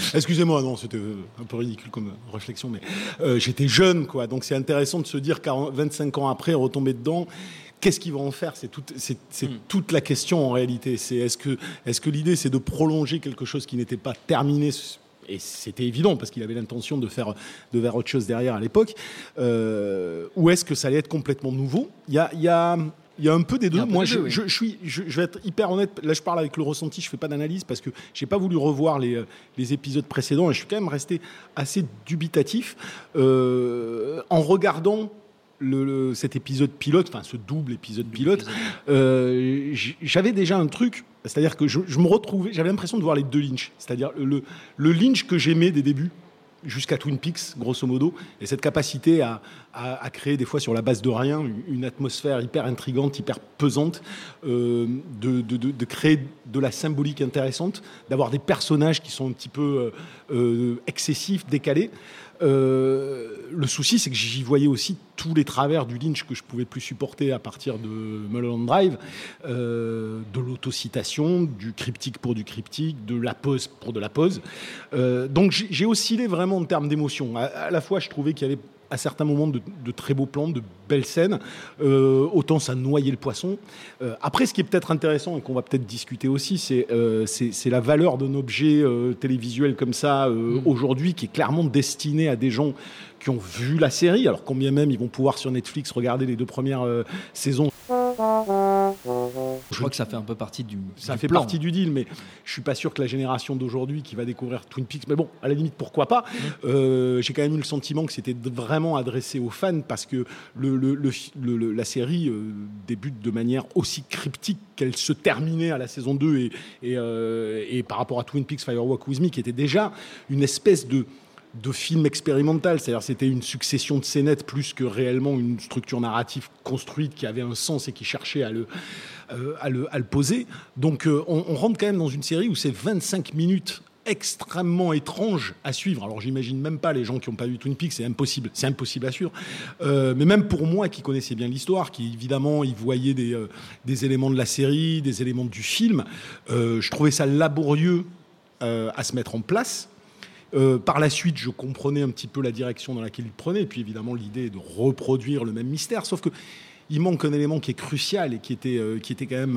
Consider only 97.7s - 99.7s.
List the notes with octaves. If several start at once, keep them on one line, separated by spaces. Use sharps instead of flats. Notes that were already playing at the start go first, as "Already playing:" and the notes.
B3
A3
G3
B2
C3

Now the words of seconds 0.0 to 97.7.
excusez-moi, non, c'était euh, un peu ridicule comme réflexion, mais euh, j'étais jeune, quoi. Donc, c'est intéressant de se dire, 40 25 ans après, retomber dedans. Qu'est-ce qu'ils vont en faire? C'est toute, c'est, c'est toute la question en réalité. C'est est-ce que, est-ce que l'idée c'est de prolonger quelque chose qui n'était pas terminé? Et c'était évident parce qu'il avait l'intention de faire de faire autre chose derrière à l'époque. Euh, ou est-ce que ça allait être complètement nouveau? Il y a, y a il y a un peu des deux. Moi, des je, deux, oui. je, je suis, je, je vais être hyper honnête. Là, je parle avec le ressenti. Je fais pas d'analyse parce que j'ai pas voulu revoir les, les épisodes précédents et je suis quand même resté assez dubitatif euh, en regardant le, le- cet épisode pilote, enfin ce double épisode pilote. euh, J'avais déjà un truc, c'est-à-dire que je, je me retrouvais, j'avais l'impression de voir les deux Lynch, c'est-à-dire le, le Lynch que j'aimais des débuts jusqu'à Twin Peaks, grosso modo, et cette capacité à, à, à créer des fois sur la base de rien une- atmosphère hyper intrigante, hyper pesante, euh, de, de, de, de créer de la symbolique intéressante, d'avoir des personnages qui sont un petit peu euh, excessifs, décalés. Euh, le souci, c'est que j'y voyais aussi tous les travers du Lynch que je pouvais plus supporter à partir de Mulholland Drive, euh, de l'autocitation, du cryptique pour du cryptique, de la pause pour de la pause. Euh, donc j'ai oscillé vraiment en termes d'émotion. À, à la fois, je trouvais qu'il y avait à certains moments de, de très beaux plans, de belles scènes, euh, autant ça noyait le poisson. Euh, après, ce qui est peut-être intéressant et qu'on va peut-être discuter aussi, c'est euh, c'est la valeur d'un objet télévisuel comme ça euh, aujourd'hui, qui est clairement destiné à des gens qui ont vu la série. Alors combien même ils vont pouvoir sur Netflix regarder les deux premières euh, saisons.